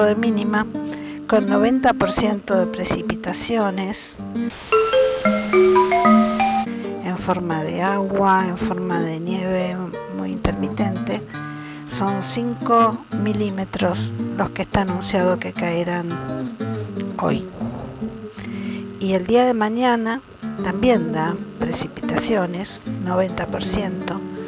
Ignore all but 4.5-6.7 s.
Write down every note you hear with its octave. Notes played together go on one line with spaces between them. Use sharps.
A4
C5
G#3
F#4
B5
F5
A3
G5